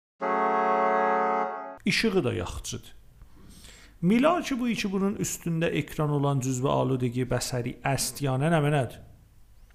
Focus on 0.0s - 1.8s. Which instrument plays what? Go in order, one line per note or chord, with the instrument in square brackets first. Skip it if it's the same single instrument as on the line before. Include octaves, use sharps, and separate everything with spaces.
[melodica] F#3 A3 C#4 G#4